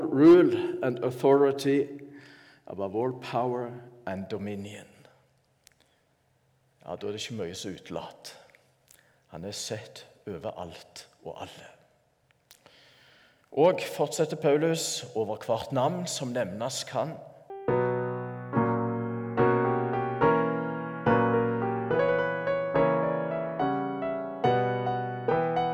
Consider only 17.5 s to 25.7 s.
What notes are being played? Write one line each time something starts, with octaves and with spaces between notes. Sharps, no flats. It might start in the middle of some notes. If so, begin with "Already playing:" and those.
Already playing: G4
B2 F#3 B3
A#2 F#3 A#3 C#4
B2 A#3 C#4 F#4
G4
G4
E3 A#3 C#4 A#4
A#2 F#3 A#3 C#4 B4
A#4
G4
E3 B3 B4
C#5
B4
B4
C#5
C#3 E3 A#3 C#4 C#5
D5
E5
C#3 G3 C#4 F#5
E5
B2 G3 B3 F#5
F#5
E3 B3 G5
F#5